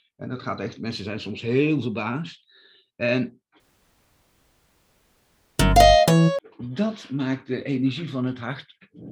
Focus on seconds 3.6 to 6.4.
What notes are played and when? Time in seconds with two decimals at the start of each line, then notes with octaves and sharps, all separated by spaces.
5.59 G1 F#2
5.76 D#5 F5
6.08 E3 C#5